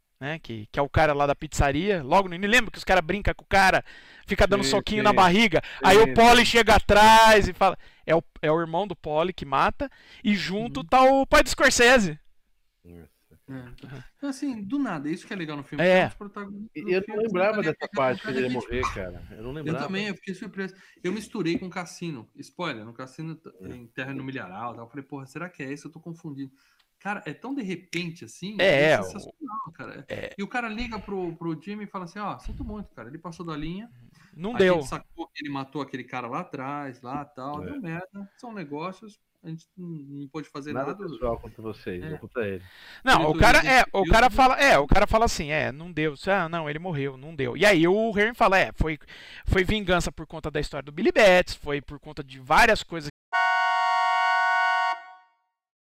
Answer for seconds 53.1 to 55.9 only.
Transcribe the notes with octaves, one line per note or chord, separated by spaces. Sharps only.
F5 F#5 A#5 C#6 F#6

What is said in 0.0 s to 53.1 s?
né? Que, que é o cara lá da pizzaria. Logo no início, lembra que os caras brincam com o cara, fica dando Sim, soquinho sim. na barriga. Aí o Polly chega atrás e fala. É o, é o irmão do Polly que mata. E junto Uhum. tá o pai do Scorsese. Nossa. É. Então, assim, do nada, isso que é legal no filme. É. Os protagonistas E do eu não filme lembrava são dessa caras parte que ele ia morrer, cara. Eu não Eu lembrava. também, eu fiquei surpreso. Eu misturei com Cassino. Spoiler, no Cassino É. em Terra no Milharal. tal. Eu falei, porra, será que é esse? Eu tô confundindo. Cara, é tão de repente assim. É, sensacional, cara. E o cara liga pro, pro Jimmy e fala assim: Ó, sinto muito, cara. Ele passou da linha. Não a deu. gente sacou que ele matou aquele cara lá atrás, lá tal. É. Deu merda. São negócios. A gente não, pode fazer Nada nada. pessoal contra vocês, É. contra ele. Não, o cara é, o cara fala, é, o cara fala assim, é, não deu, ah, não, ele morreu, não deu. E aí o Hearn fala, é, foi, foi vingança por conta da história do Billy Betts, foi por conta de várias coisas